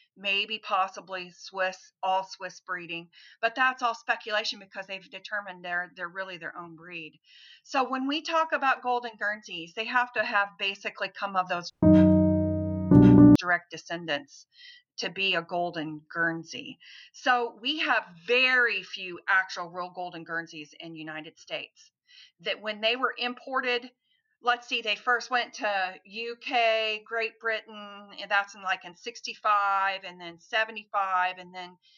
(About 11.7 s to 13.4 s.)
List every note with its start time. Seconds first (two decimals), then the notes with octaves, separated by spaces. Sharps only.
11.82 F#2 D#3 F#3 D#4
12.91 C2 B2 F#3 D4
13.18 D4